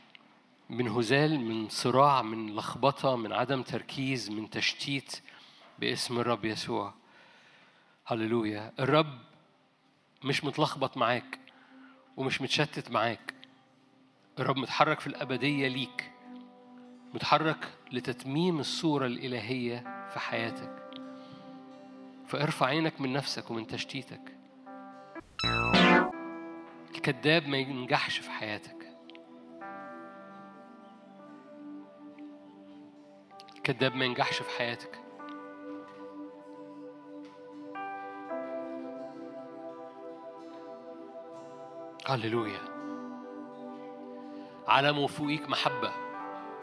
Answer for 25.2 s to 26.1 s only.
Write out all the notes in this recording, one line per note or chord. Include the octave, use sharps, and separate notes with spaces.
A#1 E6
F3 F#3 A3 B3 D4 F4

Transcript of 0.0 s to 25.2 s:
من هزال من صراع من لخبطة من عدم تركيز من تشتيت باسم الرب يسوع. هللويا. الرب مش متلخبط معاك ومش متشتت معاك. الرب متحرك في الأبدية ليك. متحرك لتتميم الصورة الإلهية في حياتك. فارفع عينك من نفسك ومن تشتيتك.